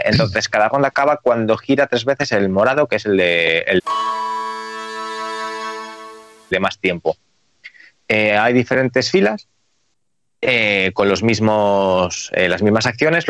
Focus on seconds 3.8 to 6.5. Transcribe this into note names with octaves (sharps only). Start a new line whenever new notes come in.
A3 E4 B5 C#6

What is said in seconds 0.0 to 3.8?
Entonces cada ronda acaba cuando gira tres veces el morado, que es el de, el